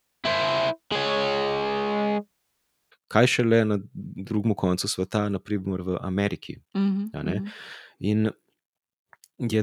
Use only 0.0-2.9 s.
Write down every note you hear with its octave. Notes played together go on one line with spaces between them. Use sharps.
E4 C5
G#3 C#5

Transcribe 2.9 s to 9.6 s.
Kaj šele na drugem koncu sveta, naprimer v Ameriki. Mhm, a ne. mhm. In je